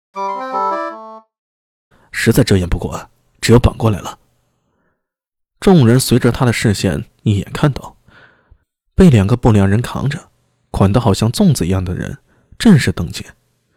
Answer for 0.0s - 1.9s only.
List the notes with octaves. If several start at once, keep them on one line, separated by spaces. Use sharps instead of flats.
G3 D6
C6
C4
G5
G3 A4
E4 D5
A3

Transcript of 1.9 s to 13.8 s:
实在遮掩不过，只有绑过来了。”众人随着他的视线一眼看到，被两个不良人扛着，捆得好像粽子一样的人。正是邓健。